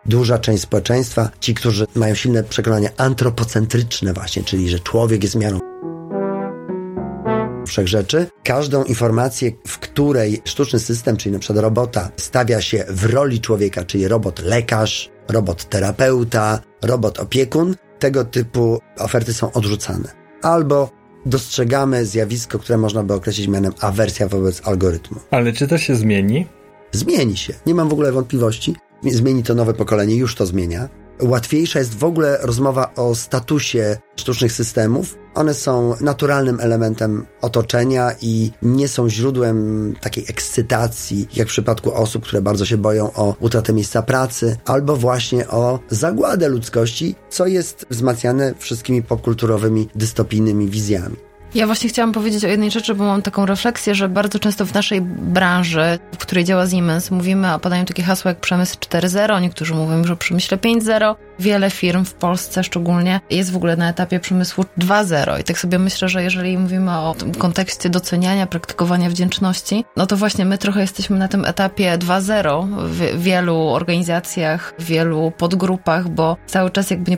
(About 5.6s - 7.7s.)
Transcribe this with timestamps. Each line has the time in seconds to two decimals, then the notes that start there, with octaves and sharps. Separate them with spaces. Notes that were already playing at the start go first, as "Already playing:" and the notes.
Already playing: F#4
5.82 E3
6.11 G3 B3
6.39 B4
6.69 F#3
6.97 C#2
7.25 B2 A3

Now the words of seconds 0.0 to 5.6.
Duża część społeczeństwa, ci, którzy mają silne przekonania antropocentryczne właśnie, czyli że człowiek jest miarą